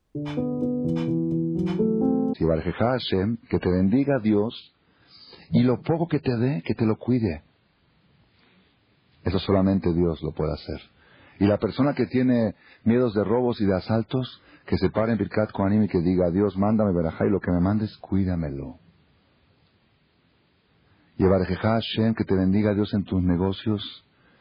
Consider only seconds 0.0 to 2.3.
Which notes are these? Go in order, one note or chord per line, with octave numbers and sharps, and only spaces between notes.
D3
B3
B3
E3
E3
E3
F#3
A3
C4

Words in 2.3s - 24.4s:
Y Hashem, que te bendiga Dios y lo poco que te dé, que te lo cuide. Eso solamente Dios lo puede hacer. Y la persona que tiene miedos de robos y de asaltos, que se pare en Birkat Kohanim y que diga, Dios, mándame verajá y lo que me mandes, cuídamelo. Y Hashem, que te bendiga Dios en tus negocios,